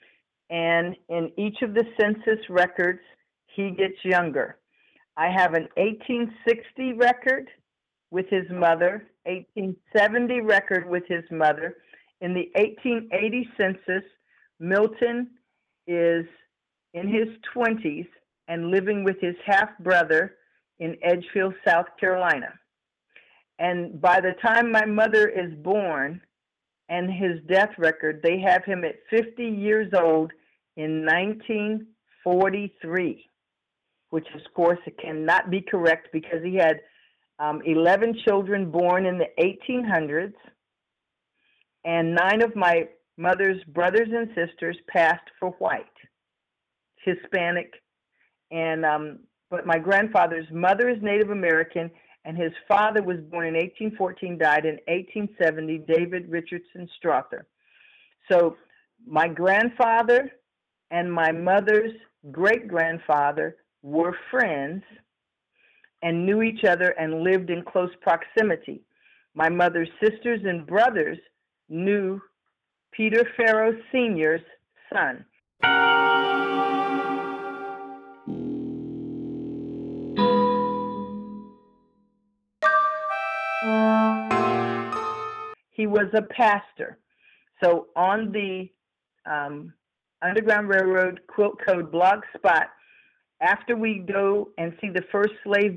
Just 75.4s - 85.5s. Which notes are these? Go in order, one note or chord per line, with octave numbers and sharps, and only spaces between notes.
C#4 G4 A#4 F#5
E1
G#3 B4
D#5 D6 G6
E5 G5
A3
A#2 G4 F#5 C6 E6 D#7
A4 D#6